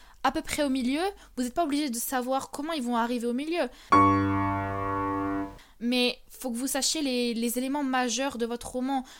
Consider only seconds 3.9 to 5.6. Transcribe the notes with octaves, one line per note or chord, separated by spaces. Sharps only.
G2 C#6